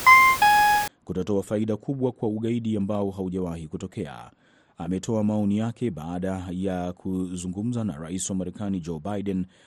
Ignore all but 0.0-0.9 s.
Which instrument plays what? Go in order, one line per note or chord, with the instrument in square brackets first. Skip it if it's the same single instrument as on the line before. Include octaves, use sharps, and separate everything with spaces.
[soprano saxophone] C6
G#5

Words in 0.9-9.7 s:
kutatoa faida kubwa kwa ugaidi ambao haujawahi kutokea. Ametoa maoni yake baada ya kuzungumza na rais wa Marekani Joe Biden